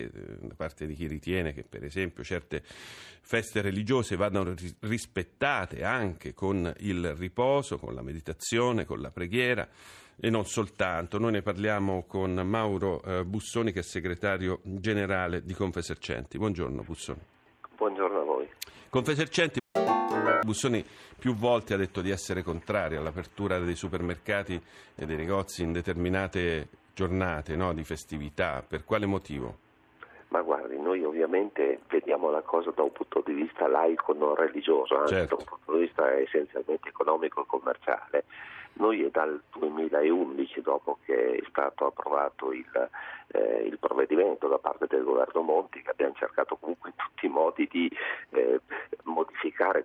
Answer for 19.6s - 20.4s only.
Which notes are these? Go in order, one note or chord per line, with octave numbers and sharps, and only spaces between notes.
F#3 A3 G4 A#4 C#5 E5
B3 F4 G5 A5 C#6
A2 G3 B3 D#4 A4
A#4 C#5 D5 E5 F#5 B5